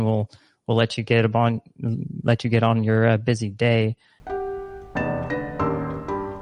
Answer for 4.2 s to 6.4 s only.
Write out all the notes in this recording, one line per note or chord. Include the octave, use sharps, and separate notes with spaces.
G4 F#5
F1 E2 B3 D#4 A6 E7
D3 B4 A#6
A1 D#2 D4 A#4 C6 E6
G2 G4 B5